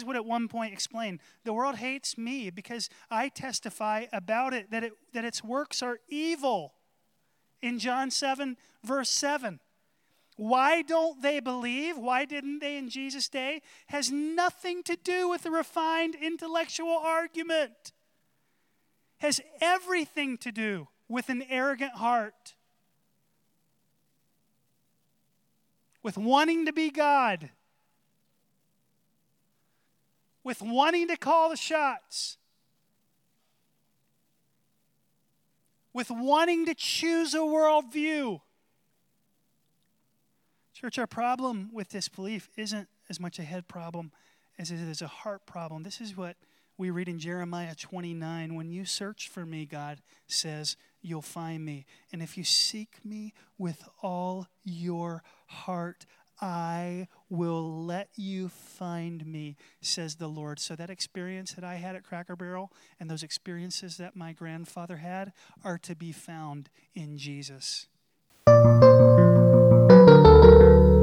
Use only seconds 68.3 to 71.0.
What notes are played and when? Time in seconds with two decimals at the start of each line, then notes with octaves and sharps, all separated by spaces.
68.47 A#2 D5
68.64 A#2
68.82 A#2 C5
69.00 A#2
69.18 F3
69.36 A#2
69.53 A#2
69.71 A#2
69.89 F#3 B4
70.07 D3 A#4
70.25 D2 A4
70.42 F#3 A#4
70.61 F#3